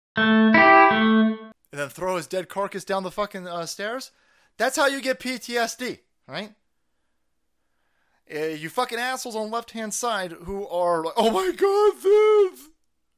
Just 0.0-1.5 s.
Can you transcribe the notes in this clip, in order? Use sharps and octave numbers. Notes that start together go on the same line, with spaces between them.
A3
E4 G4
A3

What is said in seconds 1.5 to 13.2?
and then throw his dead carcass down the fucking uh, stairs. That's how you get PTSD, right? Uh, you fucking assholes on left hand side who are like, oh my god, this!